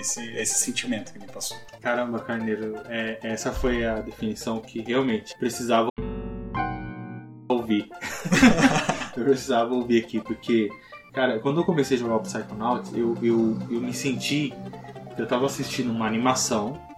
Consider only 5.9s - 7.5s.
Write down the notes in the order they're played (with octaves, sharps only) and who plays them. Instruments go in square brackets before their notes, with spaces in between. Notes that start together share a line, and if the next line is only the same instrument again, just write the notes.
[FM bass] F#1 [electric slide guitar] A#2 F#3 [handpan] G3 B3 A4
[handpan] B2 A#3 D#4 [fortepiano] F#5 G5 C6